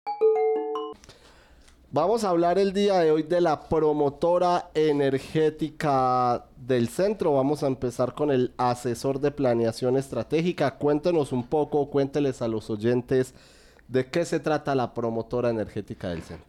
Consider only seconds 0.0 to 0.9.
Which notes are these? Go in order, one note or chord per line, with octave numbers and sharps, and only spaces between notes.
G#5
A4
F#5
D#4
C6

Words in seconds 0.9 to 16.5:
Vamos a hablar el día de hoy de la promotora energética del centro. Vamos a empezar con el asesor de planeación estratégica. Cuéntenos un poco, cuénteles a los oyentes ¿De qué se trata la promotora energética del centro?